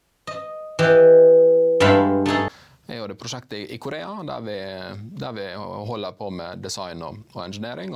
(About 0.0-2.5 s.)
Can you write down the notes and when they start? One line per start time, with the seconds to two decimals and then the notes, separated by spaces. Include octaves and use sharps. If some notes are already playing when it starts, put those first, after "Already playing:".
0.27 D#5
0.79 E3 G4 D#5
1.80 G2 G#3 A4 E5 F5 B5
2.26 A3 D#4 G#4 A4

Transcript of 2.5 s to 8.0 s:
er jo det prosjektet i Korea der vi, der vi holder på med design og, og, engineering.